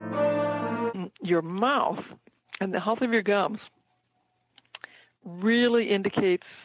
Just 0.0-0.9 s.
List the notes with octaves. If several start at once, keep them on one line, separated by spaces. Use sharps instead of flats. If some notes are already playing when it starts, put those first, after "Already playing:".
Already playing: A2 F3 A3 D#4
D4
A#3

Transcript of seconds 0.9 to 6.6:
your mouth and the health of your gums really indicates